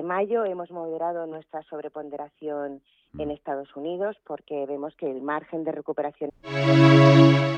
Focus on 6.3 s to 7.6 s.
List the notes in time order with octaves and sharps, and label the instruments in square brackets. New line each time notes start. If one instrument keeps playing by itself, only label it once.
[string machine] C#3 E4 C#5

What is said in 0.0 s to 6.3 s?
mayo hemos moderado nuestra sobreponderación en mm. Estados Unidos porque vemos que el margen de recuperación